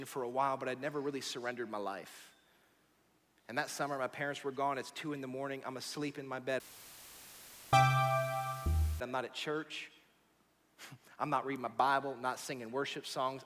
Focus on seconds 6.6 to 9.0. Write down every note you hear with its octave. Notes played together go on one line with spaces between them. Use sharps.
C3 E5 G5 D6
D#2